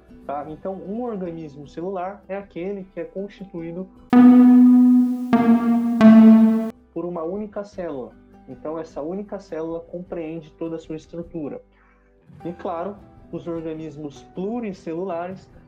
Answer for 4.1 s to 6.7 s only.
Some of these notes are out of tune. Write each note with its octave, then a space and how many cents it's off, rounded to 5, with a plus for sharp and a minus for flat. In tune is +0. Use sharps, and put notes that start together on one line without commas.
B3 +15
A#3 +15
A3 +20